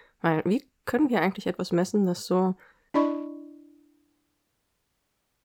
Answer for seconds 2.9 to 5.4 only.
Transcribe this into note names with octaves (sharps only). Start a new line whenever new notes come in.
D4 E4 D5 D#5 B5 C#6